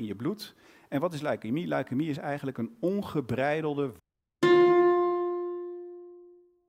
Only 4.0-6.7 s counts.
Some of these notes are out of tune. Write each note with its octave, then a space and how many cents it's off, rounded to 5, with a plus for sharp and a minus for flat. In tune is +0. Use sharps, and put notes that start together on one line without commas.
F4 +15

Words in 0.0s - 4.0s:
in je bloed. En wat is leukemie? Leukemie is eigenlijk een ongebreidelde